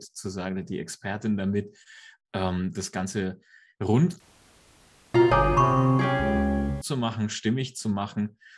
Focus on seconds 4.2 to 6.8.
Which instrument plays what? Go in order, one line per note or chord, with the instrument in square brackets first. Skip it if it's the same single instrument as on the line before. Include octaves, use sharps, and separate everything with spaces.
[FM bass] B2 [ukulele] F4 A#5
[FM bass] G1 [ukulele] G#4 [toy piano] C#5 G#5 D6
[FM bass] C3 [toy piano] B5 C#6
[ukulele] C#4 G4 G#4
[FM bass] C#2